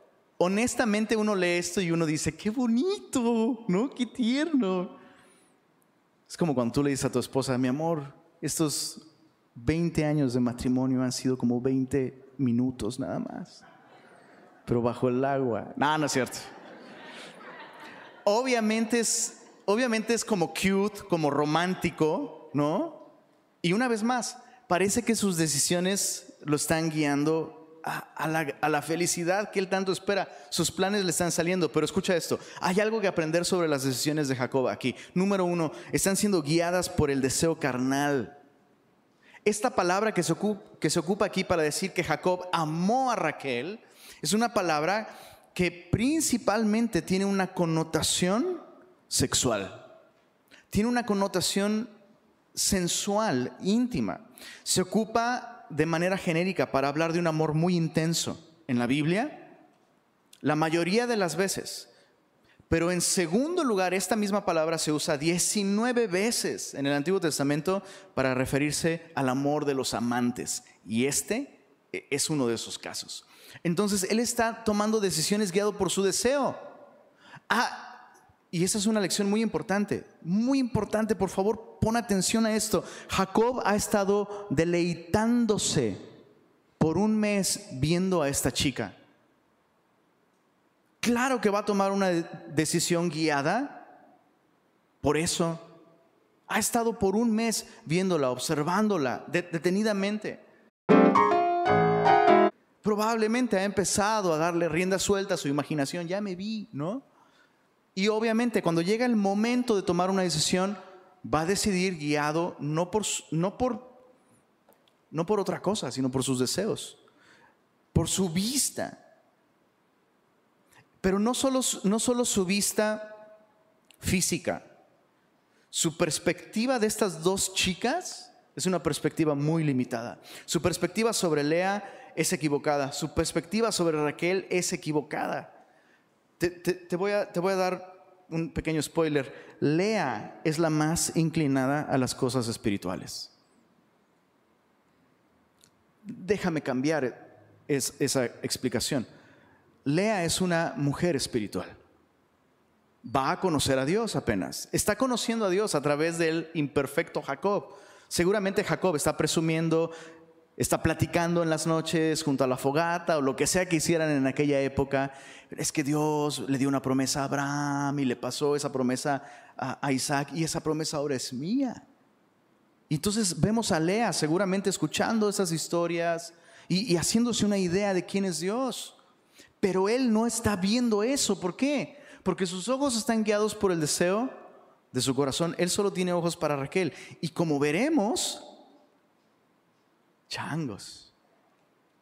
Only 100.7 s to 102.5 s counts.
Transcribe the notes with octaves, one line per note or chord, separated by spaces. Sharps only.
F3 G3 A3 C4 D4
G#4 A#5 C6 C#6
F4
A1 G#4 F#5
F4 G#4 F#5 G5 A#5
G#3 E4 F#4 F5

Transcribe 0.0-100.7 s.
Honestamente uno lee esto y uno dice, qué bonito, ¿no? Qué tierno. Es como cuando tú le dices a tu esposa, mi amor, estos 20 años de matrimonio han sido como 20 minutos nada más. Pero bajo el agua. No, no es cierto obviamente es, obviamente es como cute, como romántico, ¿no? Y una vez más, parece que sus decisiones lo están guiando a, la, a, la, felicidad que él tanto espera. Sus planes le están saliendo, pero escucha esto, hay algo que aprender sobre las decisiones de Jacob aquí. Número uno, están siendo guiadas por el deseo carnal. Esta palabra que se, ocupa, aquí para decir que Jacob amó a Raquel es una palabra que principalmente tiene una connotación sexual, tiene una connotación sensual, íntima. Se ocupa de manera genérica para hablar de un amor muy intenso en la Biblia, la mayoría de las veces. Pero en segundo lugar, esta misma palabra se usa 19 veces en el Antiguo Testamento para referirse al amor de los amantes. Y este es uno de esos casos. Entonces él está tomando decisiones guiado por su deseo. Ah, y esa es una lección muy importante, muy importante, por favor, pon atención a esto. Jacob ha estado deleitándose por un mes viendo a esta chica. Claro que va a tomar una decisión guiada, por eso ha estado por un mes viéndola, observándola detenidamente.